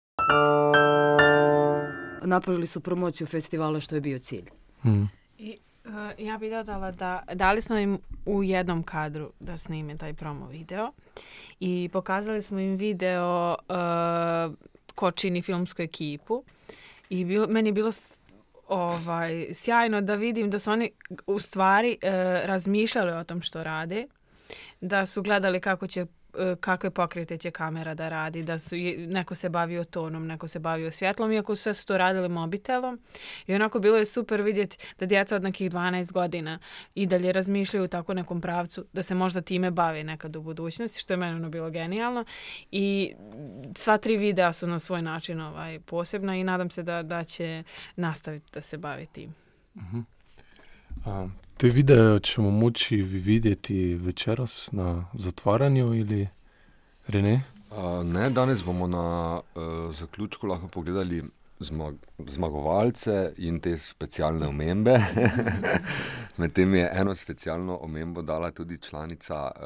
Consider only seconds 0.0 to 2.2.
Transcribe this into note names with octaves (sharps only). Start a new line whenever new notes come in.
E6
D3 D6 F6
E6 G6
F6 A6